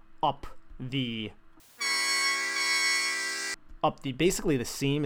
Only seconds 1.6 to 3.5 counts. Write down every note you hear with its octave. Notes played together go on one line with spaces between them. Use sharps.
A#3 C#4 E4 G4 B5 C#6
B5 C#6